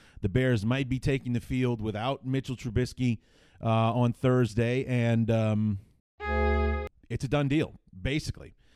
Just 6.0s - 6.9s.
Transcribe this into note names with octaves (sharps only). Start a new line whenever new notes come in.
D2 G#4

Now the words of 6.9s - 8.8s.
it's a done deal basically.